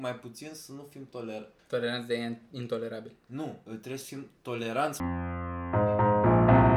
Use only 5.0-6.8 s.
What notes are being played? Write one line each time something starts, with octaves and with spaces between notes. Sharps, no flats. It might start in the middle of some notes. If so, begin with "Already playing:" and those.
Already playing: F2
G#2
G#2
A#1 A#2
C2 C3